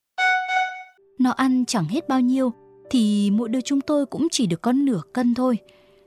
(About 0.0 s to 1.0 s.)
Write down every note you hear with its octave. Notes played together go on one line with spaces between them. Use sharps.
F#5
F#5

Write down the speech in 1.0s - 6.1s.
nó ăn chẳng hết bao nhiêu, thì mỗi đứa chúng tôi cũng chỉ được con nửa cân thôi.